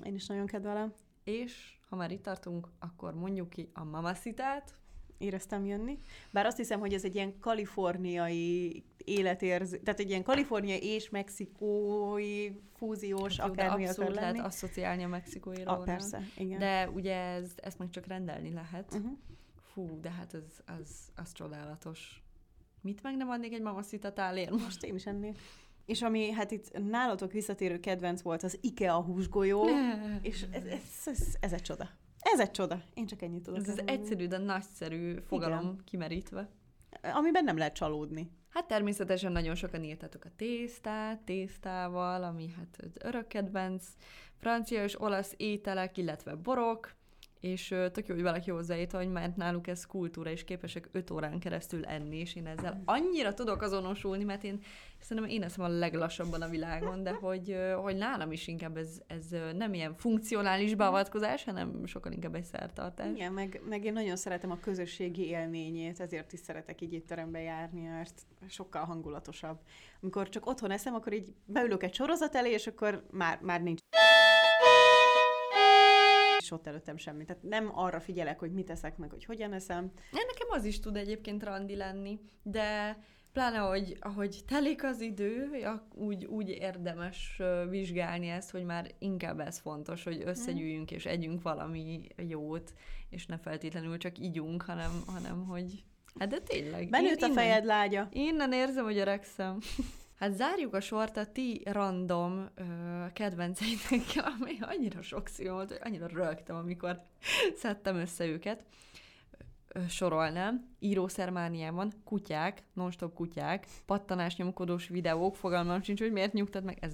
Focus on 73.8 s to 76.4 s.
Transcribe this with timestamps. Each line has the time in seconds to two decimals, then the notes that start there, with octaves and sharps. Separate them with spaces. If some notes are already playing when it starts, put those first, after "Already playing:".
73.95 E5 A5
74.61 B4 D#5
75.53 G#4 G5